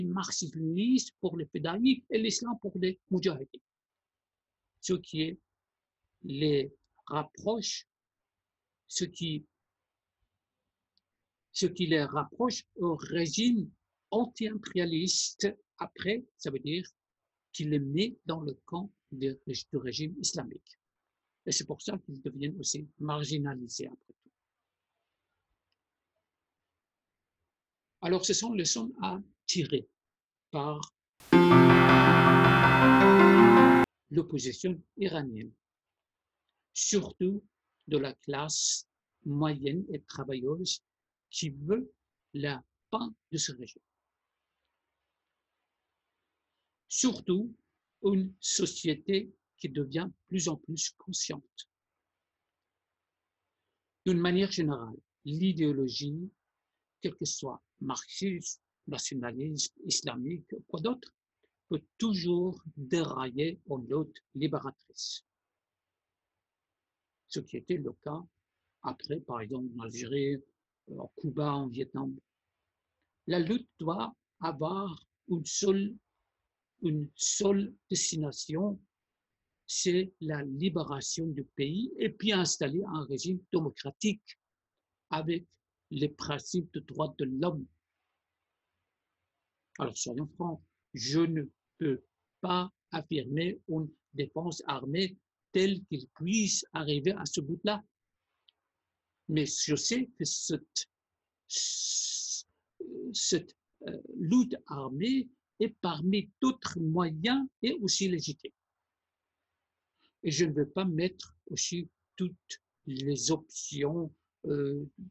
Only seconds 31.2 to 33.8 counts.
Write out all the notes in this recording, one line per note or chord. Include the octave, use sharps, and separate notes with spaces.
F3
C3
C2
C2
F3
C3
C2
C2
C4
G3
F4
A#2
C4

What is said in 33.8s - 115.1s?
l'opposition iranienne, surtout de la classe moyenne et travailleuse qui veut la fin de ce régime. Surtout une société qui devient plus en plus consciente. D'une manière générale, l'idéologie, quelle que soit marxiste, nationaliste, islamique, quoi d'autre, peut toujours dérailler en lutte libératrice. Ce qui était le cas après, par exemple, en Algérie, en Cuba, en Vietnam. La lutte doit avoir une seule, une seule destination, c'est la libération du pays et puis installer un régime démocratique avec les principes de droits de l'homme. Alors soyons francs, je ne peux pas affirmer une défense armée telle qu'il puisse arriver à ce bout-là. Mais je sais que cette, cette euh, armée est parmi d'autres moyens et aussi légitime. Et je ne veux pas mettre aussi toutes les options euh,